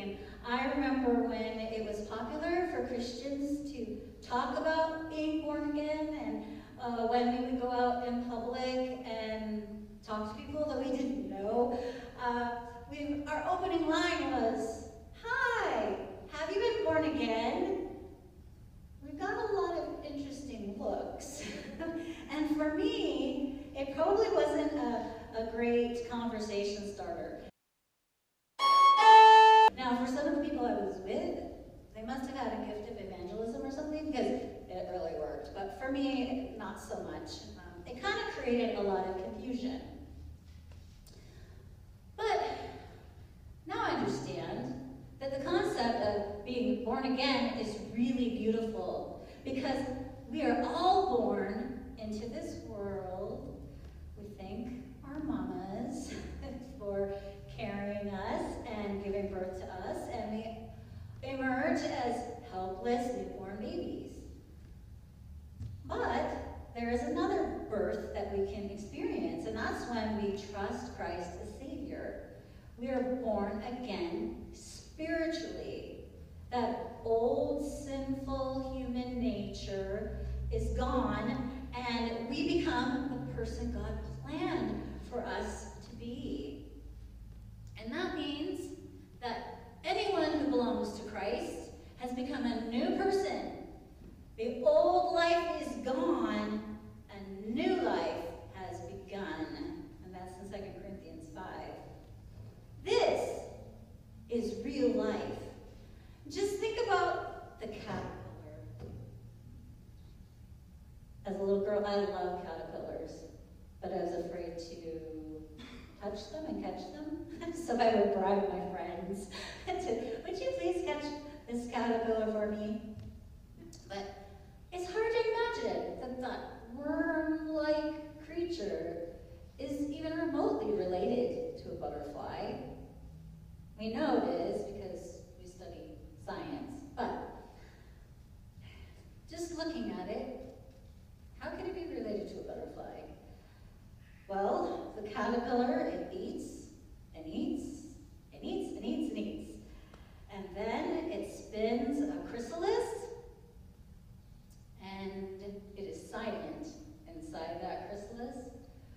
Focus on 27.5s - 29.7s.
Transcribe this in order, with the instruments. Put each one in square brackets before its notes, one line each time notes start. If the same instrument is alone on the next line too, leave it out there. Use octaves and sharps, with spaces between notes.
[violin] C#6
A4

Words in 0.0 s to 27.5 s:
And I remember when it was popular for Christians to talk about being born again and uh, when we would go out in public and talk to people that we didn't know. Uh, we, our opening line was, Hi, have you been born again? We've got a lot of interesting looks. and for me, it probably wasn't a, a great conversation starter.